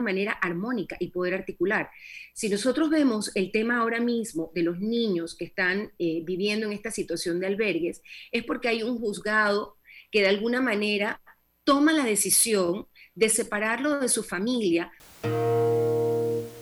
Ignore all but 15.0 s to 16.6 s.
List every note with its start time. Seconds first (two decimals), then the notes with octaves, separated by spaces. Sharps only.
15.24 A#2 D#3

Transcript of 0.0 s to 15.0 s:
manera armónica y poder articular. Si nosotros vemos el tema ahora mismo de los niños que están eh, viviendo en esta situación de albergues, es porque hay un juzgado que de alguna manera toma la decisión de separarlo de su familia